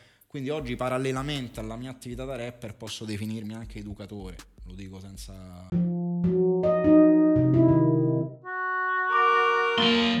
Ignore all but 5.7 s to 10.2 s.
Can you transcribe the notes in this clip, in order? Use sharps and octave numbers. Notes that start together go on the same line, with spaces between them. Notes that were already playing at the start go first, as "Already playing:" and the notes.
F3
F#3
D#5
D#4
C3
E4
D#3
F#4
A#4 D6
F#3 A#3 C6 A6